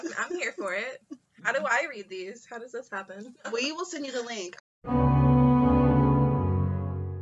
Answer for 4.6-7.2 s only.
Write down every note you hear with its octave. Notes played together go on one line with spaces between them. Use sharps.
D2 C#3 B3
D2 C#3
F#2 C#3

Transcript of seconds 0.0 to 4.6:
I'm, I'm here for it. How do I read these? How does this happen? We will send you the link.